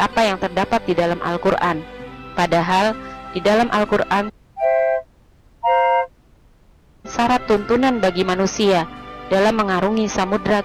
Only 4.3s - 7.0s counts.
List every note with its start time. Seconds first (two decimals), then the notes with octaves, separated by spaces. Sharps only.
4.58 C5 E5 G5
5.63 C5 F5 A#5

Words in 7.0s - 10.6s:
syarat tuntunan bagi manusia dalam mengarungi samudra